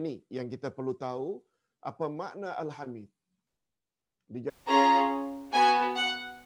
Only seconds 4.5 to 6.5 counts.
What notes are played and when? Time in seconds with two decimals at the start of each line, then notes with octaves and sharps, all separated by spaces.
4.69 C#4 F4 G#4 A#5
5.53 B3 F#4 G#5
5.95 F#5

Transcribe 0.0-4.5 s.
ini yang kita perlu tahu apa makna Al-Hamid. Dia